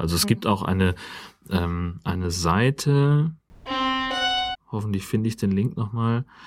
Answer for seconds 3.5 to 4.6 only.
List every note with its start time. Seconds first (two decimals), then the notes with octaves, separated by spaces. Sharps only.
3.67 C4
4.12 F#5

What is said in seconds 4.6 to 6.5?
hoffentlich finde ich den Link nochmal,